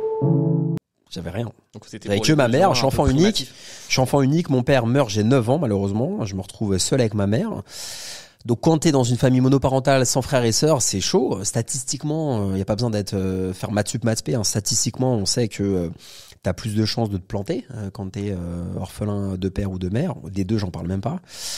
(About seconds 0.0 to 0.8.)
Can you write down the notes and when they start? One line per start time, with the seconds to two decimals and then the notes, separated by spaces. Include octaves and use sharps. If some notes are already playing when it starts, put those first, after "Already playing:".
Already playing: A4
0.22 C#3 E3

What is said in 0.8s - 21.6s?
J'avais rien. Donc c'était que ma mère, je suis enfant unique. Je suis enfant unique, mon père meurt, j'ai 9 ans malheureusement, je me retrouve seul avec ma mère. Donc quand t'es dans une famille monoparentale sans frères et sœurs, c'est chaud. Statistiquement, il euh, n'y a pas besoin d'être euh, faire maths sup maths Hein. Statistiquement, on sait que euh, t'as plus de chances de te planter euh, quand t'es orphelin de père ou de mère. Des deux, j'en parle même pas.